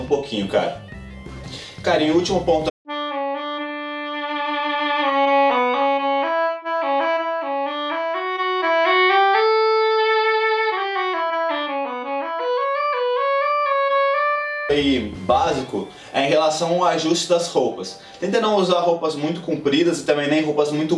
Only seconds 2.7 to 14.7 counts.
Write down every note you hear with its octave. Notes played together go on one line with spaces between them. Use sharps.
D4
C#4
D4
D4
C#4
C#4
B3
C#4
C#4
E4
E4
C#4
E4
E4
C#4
D4
E4
F#4
F#4
E4
F#4
G4
A4
F#4
G4
F#4
E4
E4
D4
C#4
B3
C#4
E4
B4
C#5
D5
B4
C#5
D5
C#5
C#5
D5
D5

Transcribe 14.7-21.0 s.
aí básico é em relação ao ajuste das roupas. Tenta não usar roupas muito compridas e também nem roupas muito